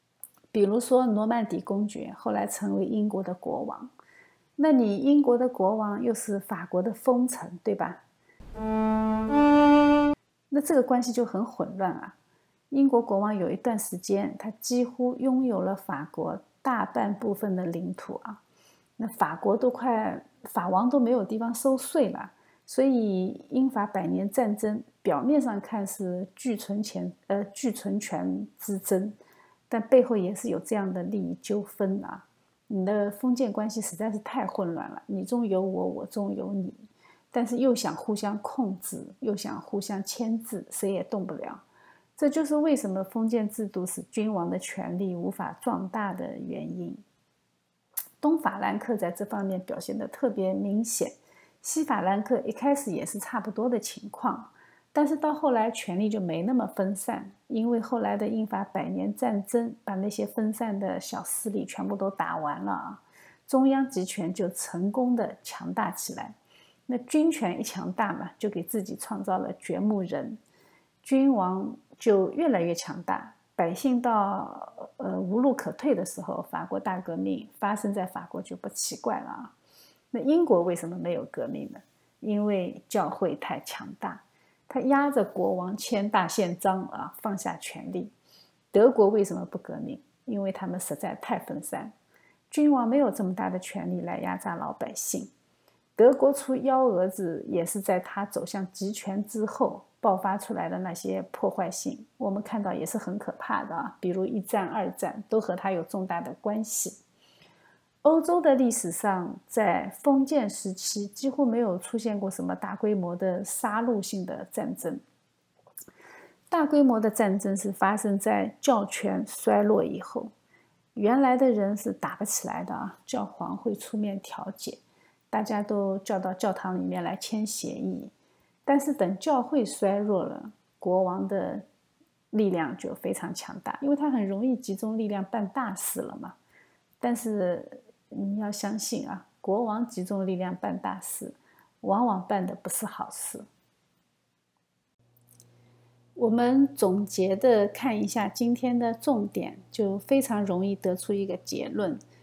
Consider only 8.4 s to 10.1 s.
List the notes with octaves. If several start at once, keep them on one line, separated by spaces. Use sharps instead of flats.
A3
D4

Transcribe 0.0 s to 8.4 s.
比如说，诺曼底公爵后来成为英国的国王，那你英国的国王又是法国的封臣，对吧？